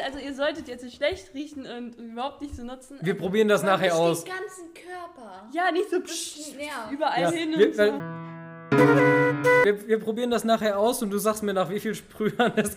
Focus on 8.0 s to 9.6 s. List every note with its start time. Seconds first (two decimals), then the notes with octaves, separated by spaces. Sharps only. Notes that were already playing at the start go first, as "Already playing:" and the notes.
Already playing: E3
8.72 C#3
8.78 D3 B4
8.87 A#4
8.95 C#5
8.99 B4
9.44 B4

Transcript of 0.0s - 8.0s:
Also ihr solltet jetzt nicht schlecht riechen und überhaupt nicht so nutzen. Wir probieren das nachher Nicht aus. Den ganzen Körper. ja, nicht so nervt. überall Ja, hin wir, und so.